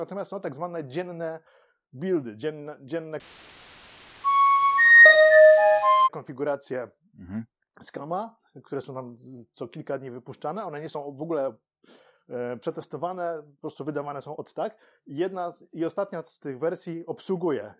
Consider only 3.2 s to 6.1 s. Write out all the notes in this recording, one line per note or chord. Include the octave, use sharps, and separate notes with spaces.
C#6
A#6
D#5
A6
G#5
C6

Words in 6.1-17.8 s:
konfiguracje mhm. Scama, które są tam co kilka dni wypuszczane. One nie są w ogóle e, przetestowane, po prostu wydawane są od tak. Jedna i ostatnia z tych wersji obsługuje